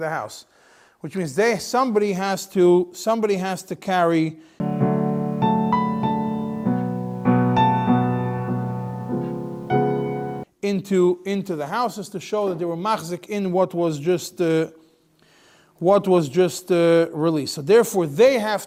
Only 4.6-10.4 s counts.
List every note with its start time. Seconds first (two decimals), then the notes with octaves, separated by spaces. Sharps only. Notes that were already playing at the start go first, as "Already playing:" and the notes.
Already playing: D3 F#3 A3
4.80 D3 F#3 A3
5.42 D3 F#3 A3 A5
5.72 B5
6.03 D3 F#3 A3 A5
6.64 B2 F#3 B3
7.25 B2 F#3 B3
7.57 A5
7.87 B2 F#3 B3
8.48 B2 F#3 B3
9.09 C#3 F3 G#3 B3
9.70 C#3 F3 G#3 B3 F#5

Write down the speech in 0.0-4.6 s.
the house. Which means they somebody has to somebody has to carry